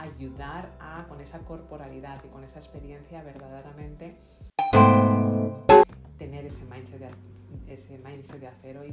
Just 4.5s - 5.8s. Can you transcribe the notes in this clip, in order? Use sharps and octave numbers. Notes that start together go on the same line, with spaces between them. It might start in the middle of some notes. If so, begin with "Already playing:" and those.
G5
G#2 C3 A3 B3 C5 G5
F#3 C4 F#4 G#4 C#5 A5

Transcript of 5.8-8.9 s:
tener ese mindset de, ese mindset de acero y